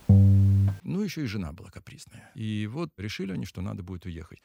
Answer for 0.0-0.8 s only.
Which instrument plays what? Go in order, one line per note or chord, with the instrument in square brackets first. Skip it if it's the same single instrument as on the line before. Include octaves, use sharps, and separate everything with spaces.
[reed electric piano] G2